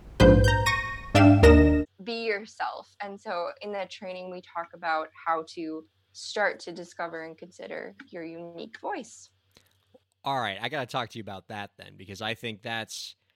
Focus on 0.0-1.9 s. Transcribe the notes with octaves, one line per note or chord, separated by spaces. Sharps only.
A#1 G#2 B4 C5 G6
A#5 G6
C#6 A#6 D#7
G#2 D4 E5 F5 G5 E7
D#2 D4 A#4 D#5 A#6 E7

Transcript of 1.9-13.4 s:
be yourself. And so in that training we talk about how to start to discover and consider your unique voice. All right i got to talk to you about that then because i think that's